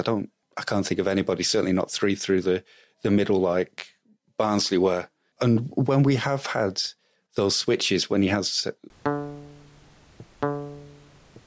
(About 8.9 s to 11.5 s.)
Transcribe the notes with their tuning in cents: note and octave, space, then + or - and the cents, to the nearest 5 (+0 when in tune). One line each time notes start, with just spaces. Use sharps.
D3 -25
D3 -35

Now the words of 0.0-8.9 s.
I don't, I can't think of anybody, certainly not three through the, the middle like Barnsley were. And when we have had those switches, when he has